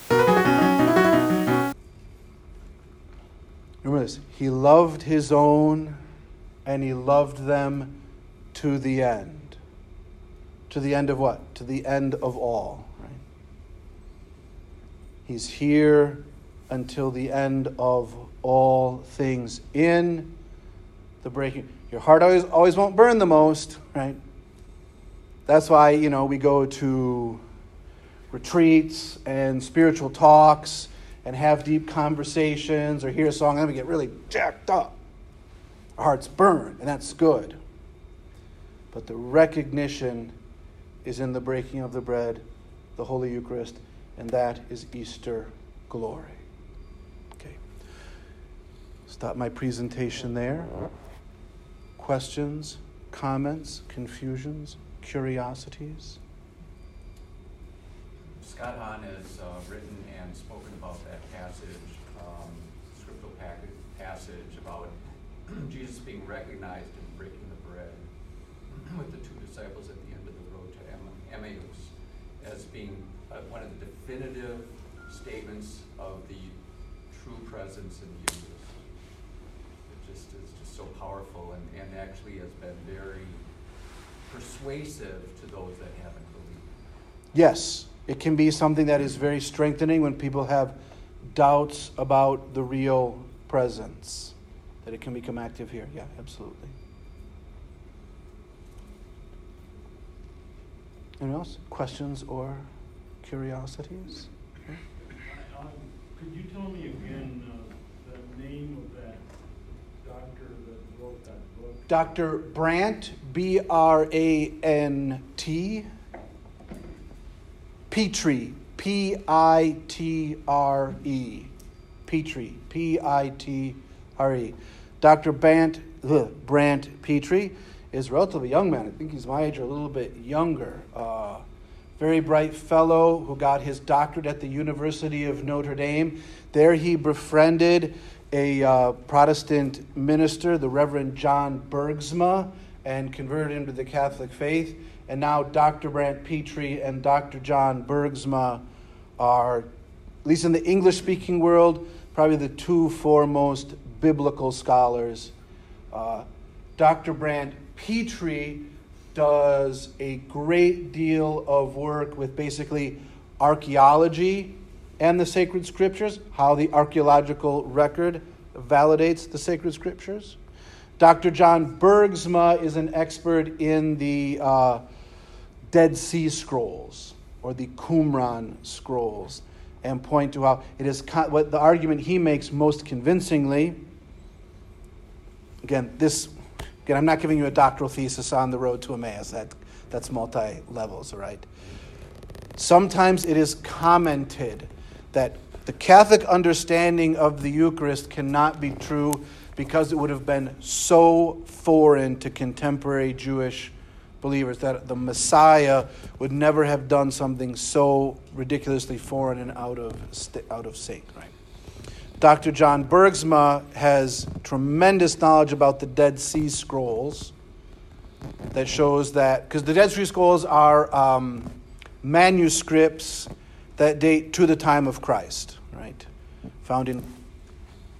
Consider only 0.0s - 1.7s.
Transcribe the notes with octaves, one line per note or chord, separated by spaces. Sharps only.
B2 A#4
B4
F#3 G#4
F#4
B2 C#4
D#4
F#3 C#4
B2 D#4
E4
F#3 F#4
E4
B2 D#4
F#3
B2 C#4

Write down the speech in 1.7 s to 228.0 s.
Remember this. He loved his own and he loved them to the end. To the end of what? To the end of all. Right? He's here until the end of all things. In the breaking. Your heart always, always won't burn the most, right? That's why, you know, we go to retreats and spiritual talks and have deep conversations or hear a song and we get really jacked up. Our hearts burn, and that's good. But the recognition is in the breaking of the bread, the Holy Eucharist, and that is Easter glory. Okay. Stop my presentation there. Questions, comments, confusions, curiosities? Scott Hahn has uh, written and spoken about that passage, um, scriptural passage about Jesus being recognized in breaking the bread with the two disciples at Emmaus as being uh, one of the definitive statements of the true presence in Jesus. It just is just so powerful and, and actually has been very persuasive to those that haven't believed. Yes, it can be something that is very strengthening when people have doubts about the real presence, that it can become active here. Yeah, absolutely. Anyone else? Questions or curiosities? Um, Could you tell me again uh, the name of that doctor that wrote that book? Dr. Brant, B R A N T. Pitre, P I T R E. Pitre, P I T R E. Dr. Brant, ugh, Brant Pitre is relatively young man. I think he's my age or a little bit younger. Uh, very bright fellow who got his doctorate at the University of Notre Dame. There he befriended a uh, Protestant minister, the Reverend John Bergsma, and converted him to the Catholic faith. And now Dr. Brant Pitre and Dr. John Bergsma are, at least in the English speaking world, probably the two foremost biblical scholars. Uh, Dr. Brant Pitre does a great deal of work with basically archaeology and the sacred scriptures, how the archaeological record validates the sacred scriptures. Dr. John Bergsma is an expert in the uh, Dead Sea Scrolls or the Qumran Scrolls and point to how it is what the argument he makes most convincingly. Again, this again, I'm not giving you a doctoral thesis on the road to Emmaus. That that's multi levels, right? Sometimes it is commented that the Catholic understanding of the Eucharist cannot be true because it would have been so foreign to contemporary Jewish believers that the Messiah would never have done something so ridiculously foreign and out of out of sync, right? Dr. John Bergsma has tremendous knowledge about the Dead Sea Scrolls that shows that because the Dead Sea Scrolls are um, manuscripts that date to the time of Christ, right? Found in